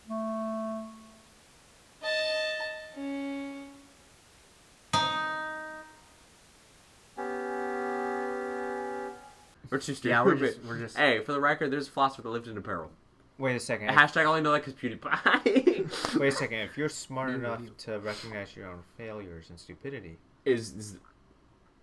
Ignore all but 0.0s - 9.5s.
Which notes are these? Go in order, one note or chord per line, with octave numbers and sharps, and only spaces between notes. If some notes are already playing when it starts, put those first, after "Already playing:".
A3
D#5 A5
C#4
D#4
B3 C#4 G4